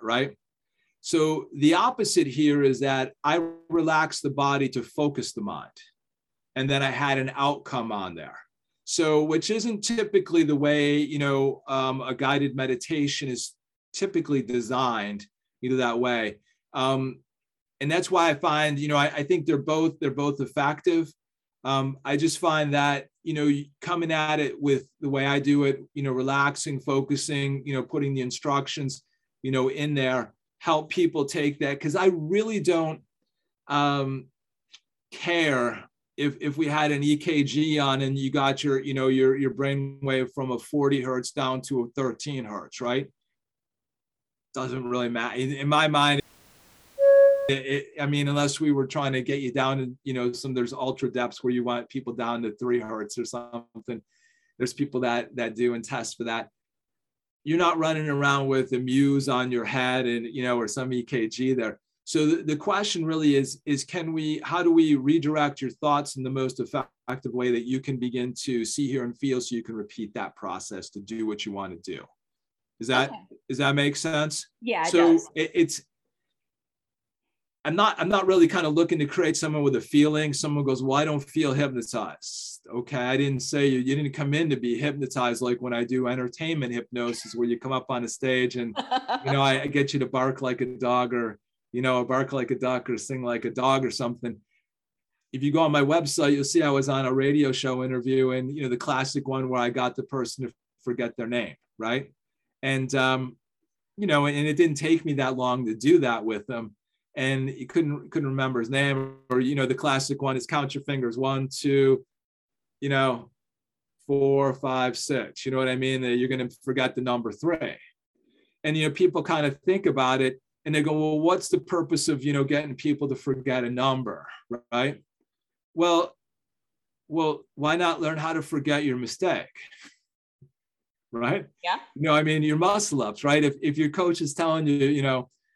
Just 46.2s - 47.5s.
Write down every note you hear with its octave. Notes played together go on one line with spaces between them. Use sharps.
C#5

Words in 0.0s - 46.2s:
Right. So the opposite here is that I relax the body to focus the mind. And then I had an outcome on there. So, which isn't typically the way, you know, um, a guided meditation is typically designed, either that way. Um, and that's why I find, you know, I, I think they're both, they're both effective. Um, I just find that, you know, coming at it with the way I do it, you know, relaxing, focusing, you know, putting the instructions, you know, in there, help people take that because I really don't um, care if if we had an EKG on and you got your you know your your brain wave from a 40 hertz down to a 13 hertz, right? Doesn't really matter in, my mind.